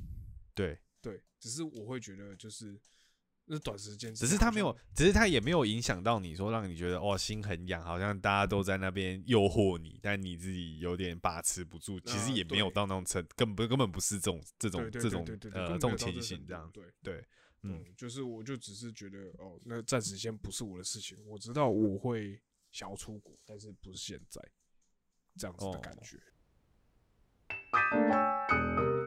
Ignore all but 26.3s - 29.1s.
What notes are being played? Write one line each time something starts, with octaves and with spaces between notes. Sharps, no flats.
E7
D6 D#6 G6 A6 B6 D#7
A3 A#3 D4
C#5 G5 G#5 C#6 E6
E1 D#6 F#6 C#7
C3 A#4 D#6